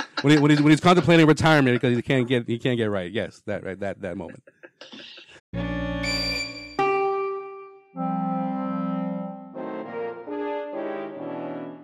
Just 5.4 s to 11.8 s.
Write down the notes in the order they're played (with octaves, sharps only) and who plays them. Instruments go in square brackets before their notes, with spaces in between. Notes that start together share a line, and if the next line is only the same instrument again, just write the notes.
[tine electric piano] A#1 [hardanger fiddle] C#4 D4
[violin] D7
[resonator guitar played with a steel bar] G4
[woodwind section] F3 G3 C4
[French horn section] A2 D#3 F#3 A3 C4 C5
F2 A#2 A#3 A#4
D4 G#4
D#3 G#3 E4 G4 C#5
E2 B2 E3 C#4 D4